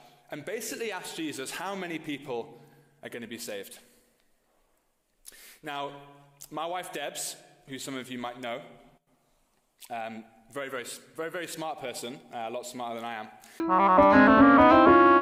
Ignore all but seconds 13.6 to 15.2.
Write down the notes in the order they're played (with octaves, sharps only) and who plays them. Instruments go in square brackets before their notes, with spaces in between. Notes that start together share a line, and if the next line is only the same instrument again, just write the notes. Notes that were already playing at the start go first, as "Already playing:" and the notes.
Already playing: [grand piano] E4
[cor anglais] F#3
G3
F#3
[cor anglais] G3 [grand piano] D4
[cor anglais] G#3 [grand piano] C4
[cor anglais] A3 [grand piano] C4
[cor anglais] A#3 [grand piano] C#4
[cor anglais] B3 [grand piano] D#4
[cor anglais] C4 [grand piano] E4
[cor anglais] C#4 [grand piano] F4